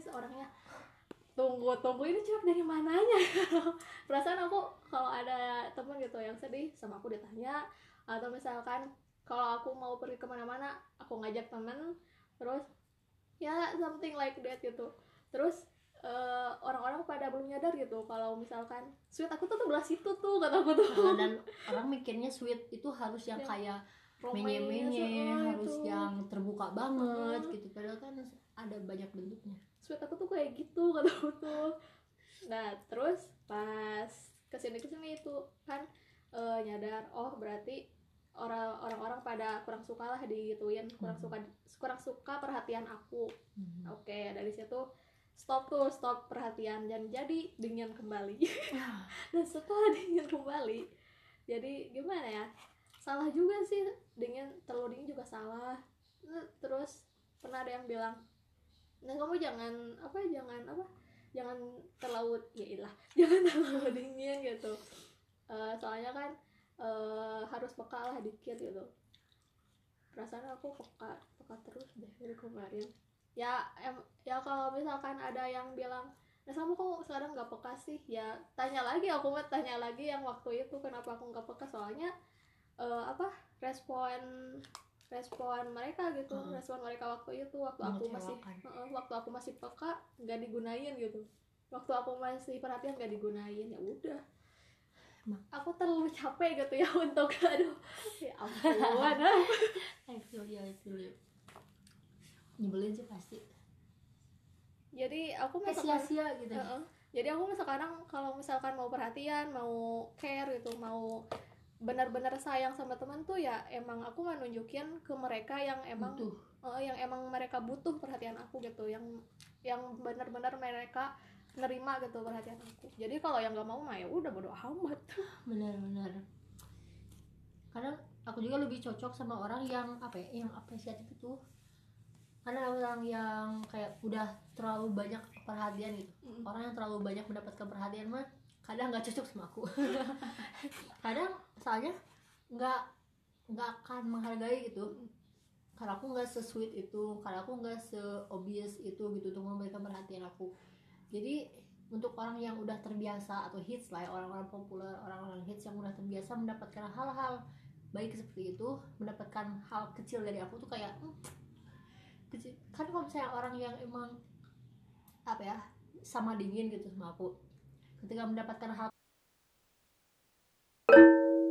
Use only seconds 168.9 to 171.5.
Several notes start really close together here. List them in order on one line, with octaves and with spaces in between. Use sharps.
A#4 C#5 E4